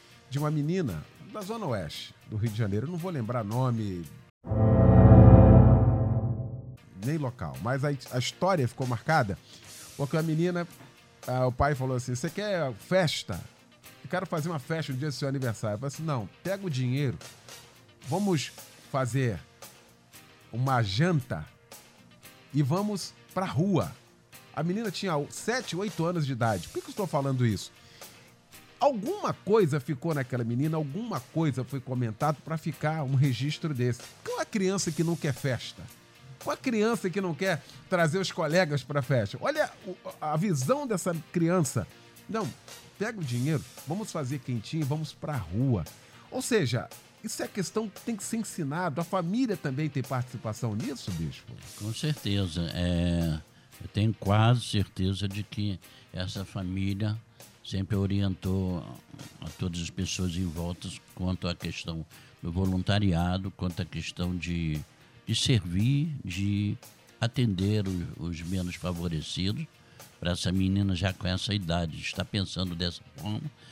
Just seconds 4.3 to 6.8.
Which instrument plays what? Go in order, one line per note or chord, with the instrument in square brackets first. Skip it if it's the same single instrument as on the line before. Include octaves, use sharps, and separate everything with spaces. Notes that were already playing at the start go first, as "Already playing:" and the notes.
[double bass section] B1 F#2 A2 C3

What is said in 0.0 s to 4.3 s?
de uma menina da Zona Oeste do Rio de Janeiro. Eu não vou lembrar nome